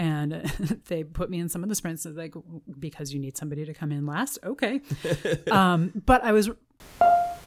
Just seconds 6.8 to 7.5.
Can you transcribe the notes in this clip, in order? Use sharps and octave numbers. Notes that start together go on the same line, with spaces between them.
F5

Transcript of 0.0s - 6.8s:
and they put me in some of the sprints like because you need somebody to come in last? Okay. Um, but i was